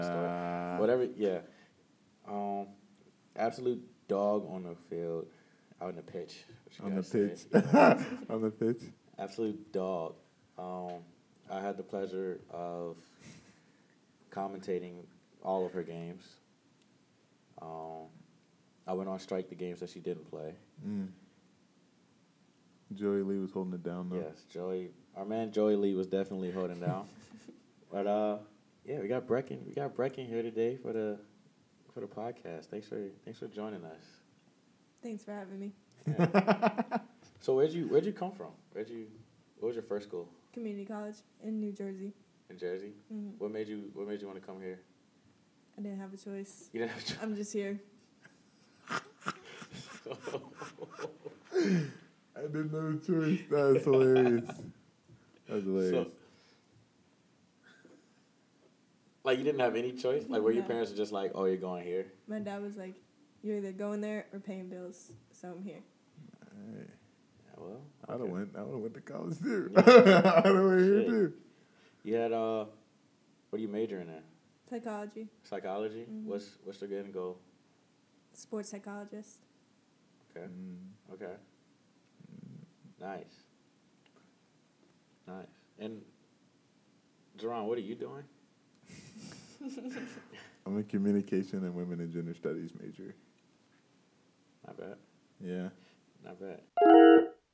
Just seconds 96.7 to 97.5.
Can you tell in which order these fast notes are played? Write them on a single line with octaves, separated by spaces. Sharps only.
F5 G#4 E4 F#5 A#4